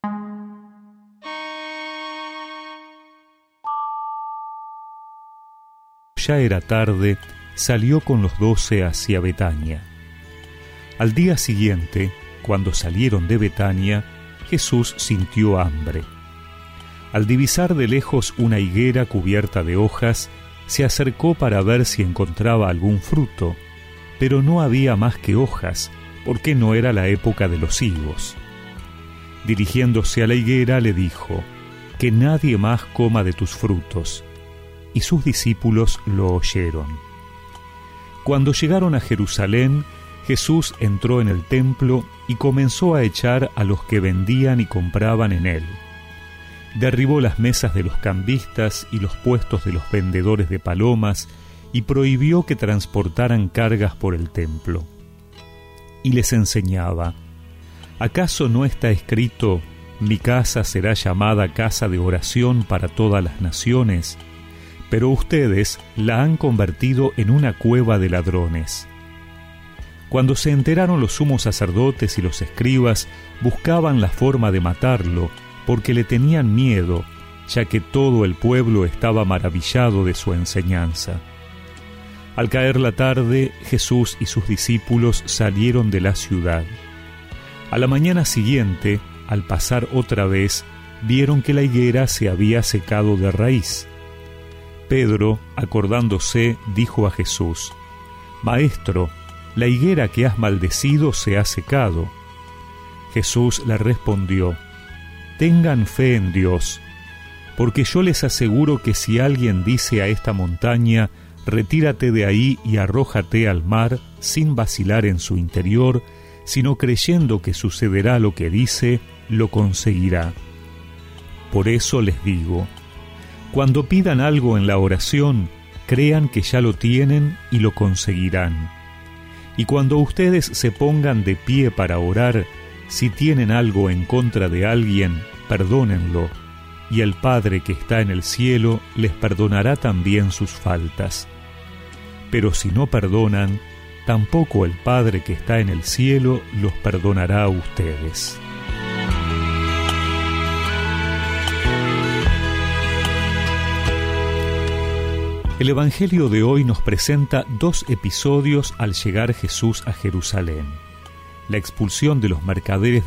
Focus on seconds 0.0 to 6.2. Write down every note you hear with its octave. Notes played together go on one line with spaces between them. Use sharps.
G#3
D#4 C#6
A5 D6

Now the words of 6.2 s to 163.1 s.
ya era tarde, salió con los doce hacia Betania. Al día siguiente, cuando salieron de Betania, Jesús sintió hambre. Al divisar de lejos una higuera cubierta de hojas, se acercó para ver si encontraba algún fruto, pero no había más que hojas, porque no era la época de los higos. Dirigiéndose a la higuera le dijo, Que nadie más coma de tus frutos. Y sus discípulos lo oyeron. Cuando llegaron a Jerusalén, Jesús entró en el templo y comenzó a echar a los que vendían y compraban en él. Derribó las mesas de los cambistas y los puestos de los vendedores de palomas y prohibió que transportaran cargas por el templo y les enseñaba, ¿acaso no está escrito, mi casa será llamada casa de oración para todas las naciones? Pero ustedes la han convertido en una cueva de ladrones. Cuando se enteraron los sumos sacerdotes y los escribas, buscaban la forma de matarlo, porque le tenían miedo, ya que todo el pueblo estaba maravillado de su enseñanza. Al caer la tarde, Jesús y sus discípulos salieron de la ciudad. A la mañana siguiente, al pasar otra vez, vieron que la higuera se había secado de raíz. Pedro, acordándose, dijo a Jesús, Maestro, la higuera que has maldecido se ha secado. Jesús le respondió, Tengan fe en Dios, porque yo les aseguro que si alguien dice a esta montaña, retírate de ahí y arrójate al mar sin vacilar en su interior, sino creyendo que sucederá lo que dice, lo conseguirá. Por eso les digo, cuando pidan algo en la oración, crean que ya lo tienen y lo conseguirán. Y cuando ustedes se pongan de pie para orar, si tienen algo en contra de alguien, perdónenlo, y el Padre que está en el cielo les perdonará también sus faltas pero si no perdonan, tampoco el Padre que está en el cielo los perdonará a ustedes. El Evangelio de hoy nos presenta dos episodios al llegar Jesús a Jerusalén. La expulsión de los mercaderes